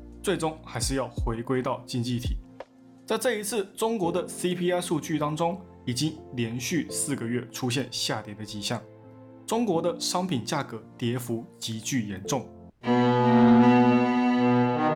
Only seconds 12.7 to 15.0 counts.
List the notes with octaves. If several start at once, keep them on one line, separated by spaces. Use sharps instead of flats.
B2 B3
A#3
B3
B2
D#3